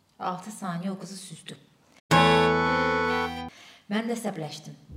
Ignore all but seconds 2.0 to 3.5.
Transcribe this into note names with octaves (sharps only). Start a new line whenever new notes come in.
E2 A3 A4 B4 C#5 C#6
C4
B3 G5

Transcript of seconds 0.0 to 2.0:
6 saniyə o qızı süzdü.